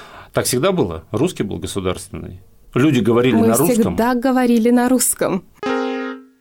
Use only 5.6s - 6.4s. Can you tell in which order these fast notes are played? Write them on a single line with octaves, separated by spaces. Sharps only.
G#4 C4 A#4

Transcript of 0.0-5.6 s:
Так всегда было? Русский был государственный? Люди говорили Мы на русском? всегда говорили на русском.